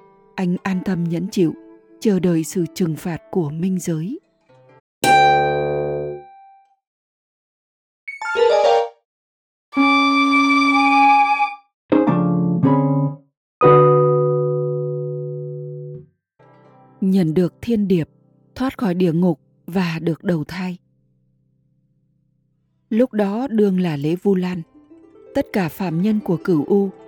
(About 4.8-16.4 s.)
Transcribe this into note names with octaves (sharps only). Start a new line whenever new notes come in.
D2 G5
C#7
A5 F6
G#4 A#4 B4 A5
D5 D#5 G#5
A#4 C#5 D5 F5 G5 A#5
C#4 D6
G#5
C#4 D#4 G#4 C5
C#3 F3 A3 D4 F5 A#5
D3 C4 C#4 G#4 C#5 B5
D3 F#4 B4 D#6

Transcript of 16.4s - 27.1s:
Nhận được thiên điệp, thoát khỏi địa ngục và được đầu thai. Lúc đó đương là lễ Vu Lan. Tất cả phạm nhân của cửu U